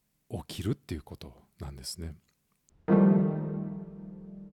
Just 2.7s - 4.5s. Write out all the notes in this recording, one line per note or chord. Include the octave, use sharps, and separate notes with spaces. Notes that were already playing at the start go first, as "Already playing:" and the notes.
D#3 F3 G3 A3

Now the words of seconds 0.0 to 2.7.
起きるっていうことなんですね。